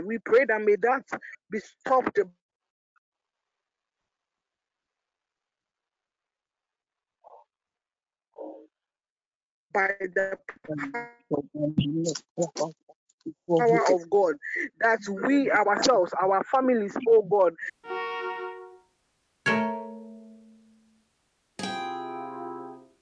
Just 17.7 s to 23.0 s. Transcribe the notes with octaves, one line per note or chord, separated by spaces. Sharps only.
F#4 A#4
A3 A#4 C#5
C3 E4 F4 G#4 G5